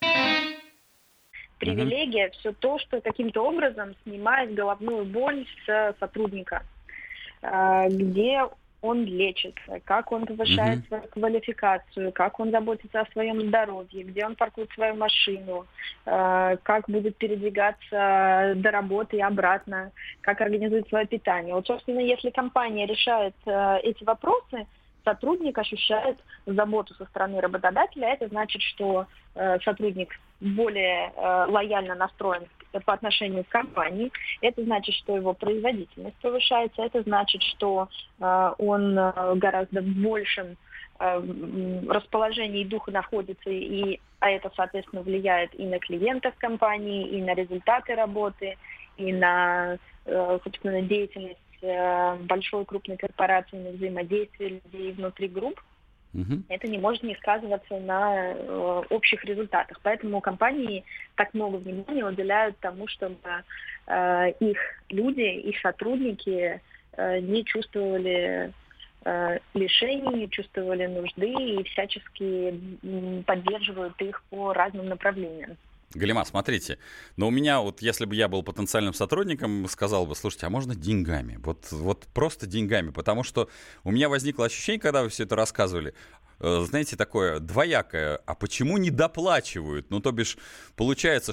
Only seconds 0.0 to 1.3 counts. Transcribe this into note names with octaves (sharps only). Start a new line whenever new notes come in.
E4
C4
D#4